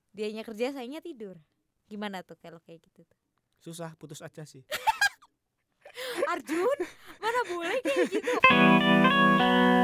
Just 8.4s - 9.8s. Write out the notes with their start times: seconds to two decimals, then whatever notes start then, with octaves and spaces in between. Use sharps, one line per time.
8.44 C5
8.50 E3 G3 B3 C#5
8.81 D5
9.04 C5
9.10 C#5
9.40 F#3 B3